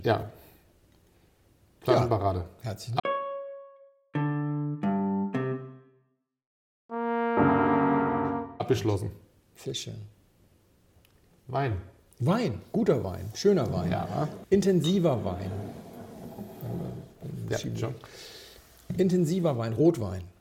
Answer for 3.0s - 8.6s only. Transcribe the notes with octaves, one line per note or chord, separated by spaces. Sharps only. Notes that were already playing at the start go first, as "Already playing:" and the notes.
C#5
D3
G2
C3
A#3
D2 G2 C#3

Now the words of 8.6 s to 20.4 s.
Abgeschlossen. Sehr schön. Wein. Wein, guter Wein, schöner Wein. Ja. Intensiver Wein. Ja, schon. Intensiver Wein, Rotwein.